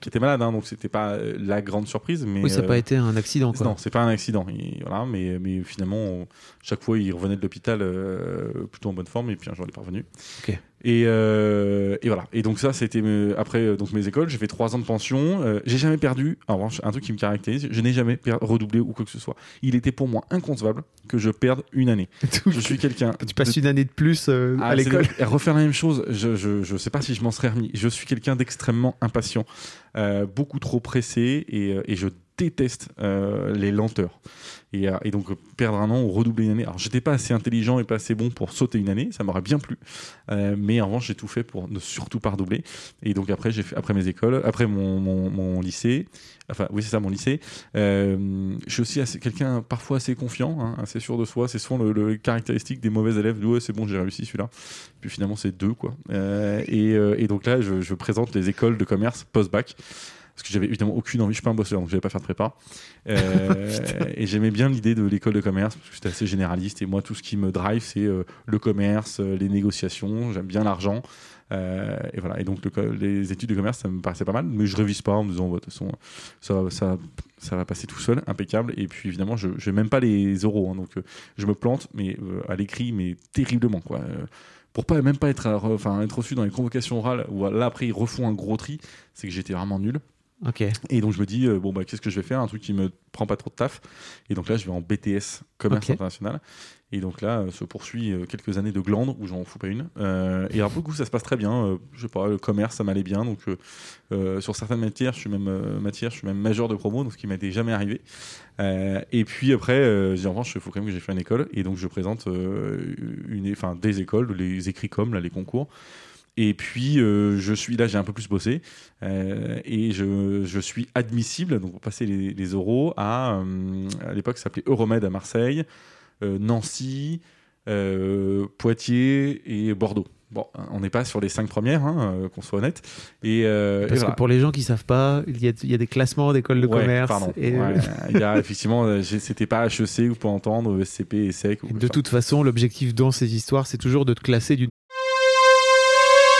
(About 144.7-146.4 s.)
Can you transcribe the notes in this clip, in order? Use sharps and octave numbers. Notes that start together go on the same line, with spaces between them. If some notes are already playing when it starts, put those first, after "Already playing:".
C5
C#5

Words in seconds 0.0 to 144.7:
qui était malade, hein, donc c'était pas euh, la grande surprise. Mais Oui, ça n'a pas été un accident, quoi. non, c'est pas un accident. Et voilà, mais, mais finalement, on- chaque fois, il revenait de l'hôpital euh, plutôt en bonne forme, et puis un jour, il est parvenu. Ok. Et, euh, et voilà. Et donc ça, c'était me- après euh, donc mes écoles. J'ai fait trois ans de pension. Euh, j'ai jamais perdu. En revanche, un truc qui me caractérise, je n'ai jamais redoublé ou quoi que ce soit. Il était pour moi inconcevable que je perde une année. Je suis quelqu'un. Tu passes de- une année de plus euh, ah, à l'école. Refaire la même chose, je, je, je sais pas si je m'en serais remis. Je suis quelqu'un d'extrêmement impatient, euh, beaucoup trop pressé et, euh, et je déteste euh, les lenteurs. Et, euh, et donc perdre un an ou redoubler une année. Alors j'étais pas assez intelligent et pas assez bon pour sauter une année, ça m'aurait bien plu. Euh, mais en revanche j'ai tout fait pour ne surtout pas redoubler. Et donc après j'ai fait après mes écoles, après mon, lycée, enfin oui c'est ça mon lycée. Je suis aussi quelqu'un parfois assez confiant, hein, assez sûr de soi. C'est souvent le, caractéristique des mauvais élèves. Ouais c'est bon j'ai réussi celui-là. Puis finalement c'est deux quoi. Et, et donc là je, je présente les écoles de commerce post-bac parce que j'avais évidemment aucune envie, je suis pas un bosseur, donc je vais pas faire de prépa. Euh, et j'aimais bien l'idée de l'école de commerce, parce que j'étais assez généraliste, et moi, tout ce qui me drive, c'est euh, le commerce, euh, les négociations, j'aime bien l'argent. Euh, et voilà. Et donc, le les études de commerce, ça me paraissait pas mal, mais je révise pas en me disant, de toute façon, ça, va- ça, ça va passer tout seul, impeccable. Et puis, évidemment, je n'ai même pas les euros, hein, donc je me plante, mais à l'écrit, mais terriblement, quoi. Pour pas même pas être, enfin, être reçu dans les convocations orales, où là, après, ils refont un gros tri, c'est que j'étais vraiment nul. Et donc je me dis euh, bon bah qu'est-ce que je vais faire? Un truc qui me prend pas trop de taf. Et donc là je vais en BTS commerce international. Et donc là euh, se poursuit euh, quelques années de glandes où j'en fous pas une. Euh, et alors pour le coup ça se passe très bien. Je sais pas le commerce ça m'allait bien. Donc sur certaines matières je suis même matières je suis même majeur de promo donc ce qui m'était jamais arrivé. Et puis après je dis en revanche il faut quand même que j'ai fait une école. Et donc je présente une enfin des écoles les écrits comme là les concours et puis euh, je suis là, j'ai un peu plus bossé euh, et je, suis admissible donc pour passer les, les euros à euh, à l'époque ça s'appelait Euromed à Marseille, Nancy, Poitiers et Bordeaux. Bon, on n'est pas sur les cinq premières, hein, euh, qu'on soit honnête. Et, euh, et Parce voilà. que pour les gens qui savent pas, il y a, il y a des classements d'écoles de Ouais, commerce. pardon. Et Ouais, il y a effectivement, euh, c'était pas HEC ou pour entendre SCP et SEC. ou de enfin, toute façon, l'objectif dans ces histoires, c'est toujours de te classer d'une